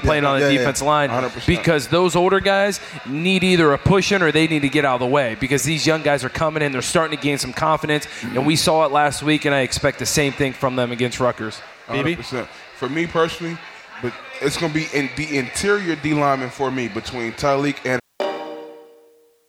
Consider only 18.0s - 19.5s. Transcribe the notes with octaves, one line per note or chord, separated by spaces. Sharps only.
D#3 A3 D5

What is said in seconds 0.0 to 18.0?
playing on the Yeah, yeah. defensive line 100%. because those older guys need either a push in or they need to get out of the way because these young guys are coming in. They're starting to gain some confidence, and we saw it last week, and I expect the same thing from them against Rutgers. BB? 100%. For me personally, but it's going to be in the interior D lineman for me between Tyleik and